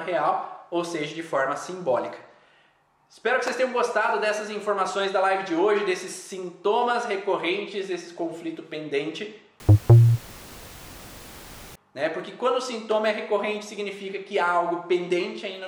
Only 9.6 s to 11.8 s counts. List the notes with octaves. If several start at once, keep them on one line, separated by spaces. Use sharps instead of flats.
G#2
A#2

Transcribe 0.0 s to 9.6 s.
real ou seja de forma simbólica. Espero que vocês tenham gostado dessas informações da live de hoje, desses sintomas recorrentes, desse conflito pendente,